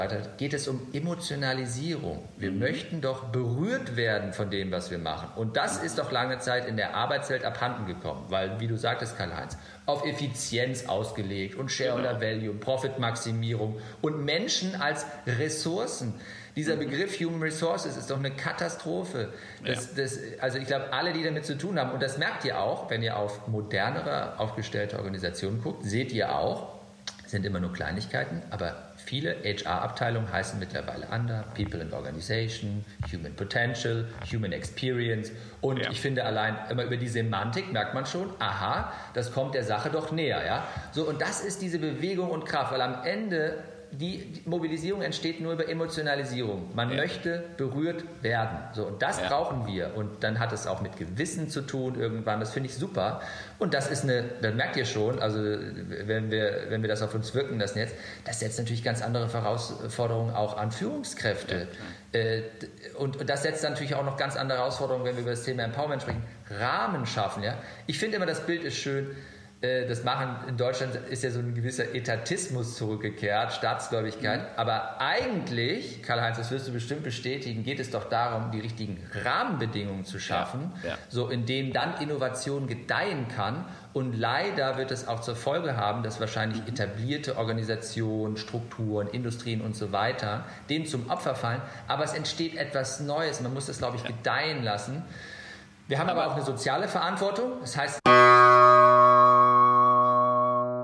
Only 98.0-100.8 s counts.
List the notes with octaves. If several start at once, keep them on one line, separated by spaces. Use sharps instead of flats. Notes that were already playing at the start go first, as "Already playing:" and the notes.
B2 C#6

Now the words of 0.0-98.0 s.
weiter, geht es um Emotionalisierung. Wir mhm. möchten doch berührt werden von dem, was wir machen. Und das ist doch lange Zeit in der Arbeitswelt abhanden gekommen, weil, wie du sagtest, Karl-Heinz, auf Effizienz ausgelegt und Shareholder genau. Value, Profitmaximierung und Menschen als Ressourcen. Dieser. Begriff Human Resources ist doch eine Katastrophe. Das, ja. das, also ich glaube, alle, die damit zu tun haben, und das merkt ihr auch, wenn ihr auf modernere, aufgestellte Organisationen guckt, seht ihr auch, sind immer nur Kleinigkeiten, aber viele HR-Abteilungen heißen mittlerweile anders, People in Organization, Human Potential, Human Experience. Und ja. ich finde allein immer über die Semantik merkt man schon, aha, das kommt der Sache doch näher. Ja? So, und das ist diese Bewegung und Kraft, weil am Ende die Mobilisierung entsteht nur über Emotionalisierung. Man ja. möchte berührt werden. So, und das ja. brauchen wir. Und dann hat es auch mit Gewissen zu tun irgendwann. Das finde ich super. Und das ist eine, das merkt ihr schon, also wenn wir, wenn wir das auf uns wirken lassen jetzt, das setzt natürlich ganz andere Herausforderungen auch an Führungskräfte. Ja, äh, und, und das setzt natürlich auch noch ganz andere Herausforderungen, wenn wir über das Thema Empowerment sprechen. Rahmen schaffen, ja. Ich finde immer, das Bild ist schön das machen in Deutschland ist ja so ein gewisser Etatismus zurückgekehrt, Staatsgläubigkeit. Mhm. Aber eigentlich, Karl-Heinz, das wirst du bestimmt bestätigen, geht es doch darum, die richtigen Rahmenbedingungen zu schaffen, ja, ja. so in denen dann Innovation gedeihen kann. Und leider wird es auch zur Folge haben, dass wahrscheinlich mhm. etablierte Organisationen, Strukturen, Industrien und so weiter dem zum Opfer fallen. Aber es entsteht etwas Neues. Man muss das, glaube ich, gedeihen lassen. Wir haben aber, auch eine soziale Verantwortung. Das heißt,